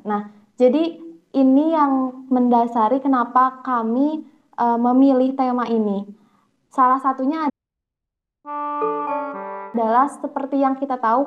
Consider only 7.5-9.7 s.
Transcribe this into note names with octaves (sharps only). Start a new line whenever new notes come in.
D4
A4
C#4 D5 A5
G3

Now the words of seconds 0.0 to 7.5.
Nah, jadi ini yang mendasari kenapa kami uh, memilih tema ini. Salah satunya